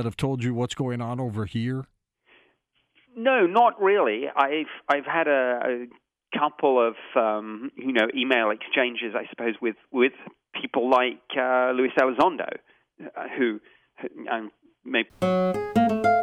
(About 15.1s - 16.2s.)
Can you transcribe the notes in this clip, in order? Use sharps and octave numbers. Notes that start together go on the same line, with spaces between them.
F#3
G#4
A#3
A3
F5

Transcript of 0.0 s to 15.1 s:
have told you what's going on over here? No, not really. I've I've had a, a couple of um, you know email exchanges, I suppose, with with people like uh, Luis Elizondo, uh, who may,